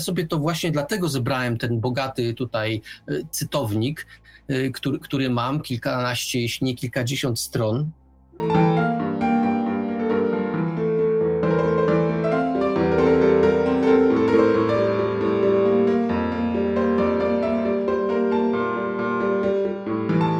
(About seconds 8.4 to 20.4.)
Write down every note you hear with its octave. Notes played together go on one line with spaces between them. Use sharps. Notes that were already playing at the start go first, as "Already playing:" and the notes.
Already playing: E3 A3 A#5
A5
E3 G5
A#3 F5
G2
A#3 G5
G2 G5
G2
A#3
A4
G2 A#4
F3
E3
A3
A3
E2
E3 C5
A#4
C5
A3
C5
E3 D5
A3
E5
C4 F5
G3
D5
E2
A#4
C4 A4
A#4
G3 A4
G3 A#4
C4
A4
C4 A#4
A2
A4
A2 A#4
C5
A2
D5
G3
G3
A2
G3
A#3
A#3
F2
A#3
G3
A#3 C5
F2 D5
A#3 D5
A#3 E5
G3 D5
G3 C5
A#3 A#4
A#3 A5
A#2
G3
A#2
G3
G3
G3
A2
E3
A5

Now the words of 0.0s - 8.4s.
sobie to właśnie dlatego zebrałem ten bogaty tutaj e, cytownik, e, który, który mam, kilkanaście, jeśli nie kilkadziesiąt stron,